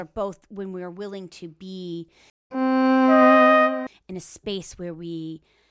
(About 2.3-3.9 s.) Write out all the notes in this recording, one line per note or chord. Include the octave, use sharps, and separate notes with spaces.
C4
D#5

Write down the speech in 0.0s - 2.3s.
are both when we are willing to be